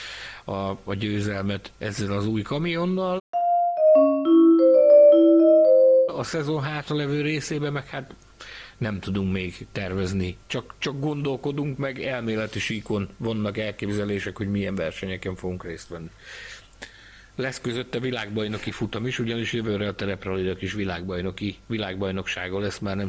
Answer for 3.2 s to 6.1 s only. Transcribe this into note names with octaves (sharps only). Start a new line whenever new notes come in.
F5
D#5
C#4
E4
C5
D5
D5
E4
D#5
C5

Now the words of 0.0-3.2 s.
a, a győzelmet ezzel az új kamionnal.